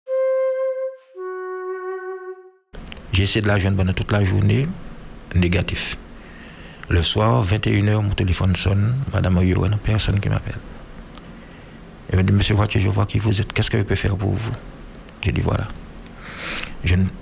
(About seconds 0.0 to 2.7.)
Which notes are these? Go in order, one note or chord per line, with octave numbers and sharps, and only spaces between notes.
C5
F#4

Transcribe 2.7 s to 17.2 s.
J'ai essayé de la joindre pendant toute la journée, négatif. Le soir, 21h, mon téléphone sonne. Madame Oyoren, personne qui m'appelle. Elle me dit, Monsieur Voitier, je vois qui vous êtes. Qu'est-ce que je peux faire pour vous? J'ai dit, voilà. Je ne-